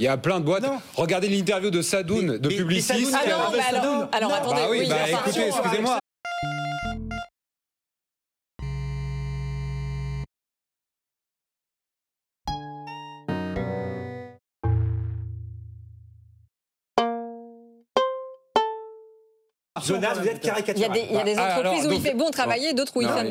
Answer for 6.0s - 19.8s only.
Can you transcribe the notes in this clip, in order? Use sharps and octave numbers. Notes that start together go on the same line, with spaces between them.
F5
D3
E1 A3
F5
B1 C#3
D3 G#5
A#5
F#2 D#4
G2 B2 B3
E2 A2
A#3
C5
A4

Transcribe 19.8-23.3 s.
Hein, Jonas, vous êtes euh, caricatural. Il y a des, ah, entreprises où il fait bon travailler, d'autres où il fait